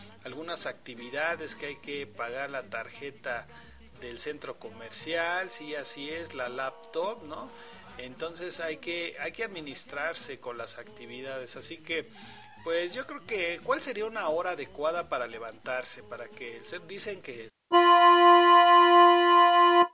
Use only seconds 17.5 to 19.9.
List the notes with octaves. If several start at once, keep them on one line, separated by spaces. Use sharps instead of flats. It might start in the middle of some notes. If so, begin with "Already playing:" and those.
F4 B5